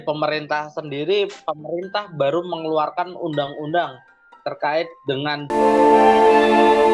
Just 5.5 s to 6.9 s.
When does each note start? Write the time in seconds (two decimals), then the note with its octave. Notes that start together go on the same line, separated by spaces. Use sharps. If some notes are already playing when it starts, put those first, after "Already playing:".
Already playing: A3 D4 F4 A4
5.60 C5
5.94 G5
6.29 A5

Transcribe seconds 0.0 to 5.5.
pemerintah sendiri, pemerintah baru mengeluarkan undang-undang terkait dengan